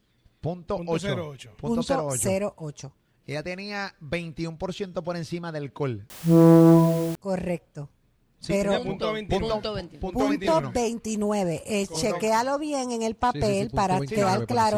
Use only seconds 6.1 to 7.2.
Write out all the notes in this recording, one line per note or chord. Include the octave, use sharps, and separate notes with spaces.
E3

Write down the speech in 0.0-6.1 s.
Punto Punto 8. 08. Punto Punto 08. 08. Ella tenía 21% por encima del alcohol.